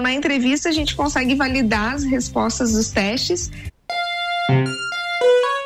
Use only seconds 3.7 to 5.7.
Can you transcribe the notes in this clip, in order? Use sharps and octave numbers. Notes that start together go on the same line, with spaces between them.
F5
C3
F6
F5
B4
C#5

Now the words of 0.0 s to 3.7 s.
na entrevista, a gente consegue validar as respostas dos testes